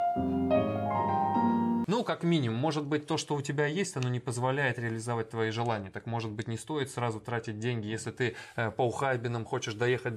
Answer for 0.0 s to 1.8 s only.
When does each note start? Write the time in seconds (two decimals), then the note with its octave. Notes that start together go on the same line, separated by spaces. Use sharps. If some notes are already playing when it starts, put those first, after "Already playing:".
Already playing: F5
0.16 F2 C3 G3
0.50 D#5
0.55 G#2 D#3 G#3 C#5
0.75 F5
0.86 G#5
0.90 C6
0.94 G2 F3 G#3 A#5
1.09 G5
1.21 A#5
1.34 G2 F3 A#3 A#5